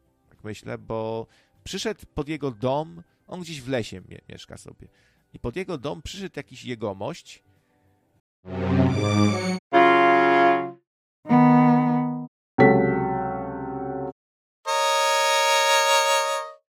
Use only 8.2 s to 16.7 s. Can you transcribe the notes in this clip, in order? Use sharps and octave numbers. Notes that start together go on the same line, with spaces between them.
F#2 C3
G#2 D6
F#3 C#7
C#3 F#3 F4
D#3 B3
C#2 C3 F#3 C#4 A4 B6
A#4 C#5 D#5